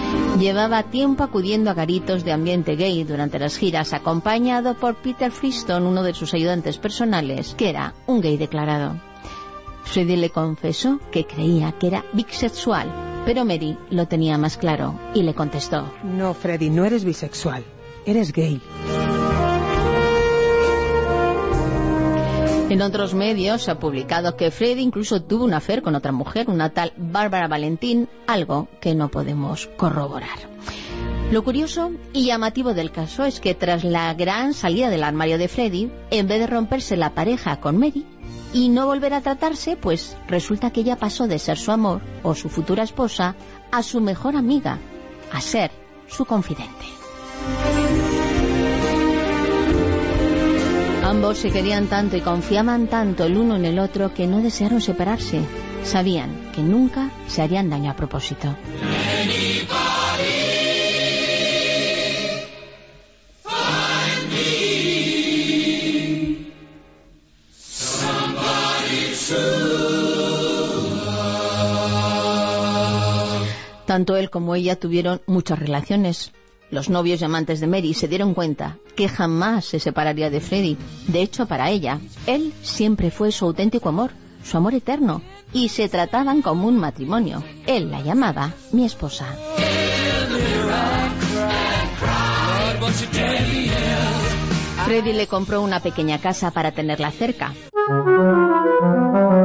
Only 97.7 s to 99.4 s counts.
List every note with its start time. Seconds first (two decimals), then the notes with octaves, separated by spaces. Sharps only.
97.76 G#4
97.89 C#3
98.04 F#4
98.18 F#3
98.32 F4
98.48 E4
98.64 B4
98.81 F3
98.94 B3
99.13 G3
99.29 F#3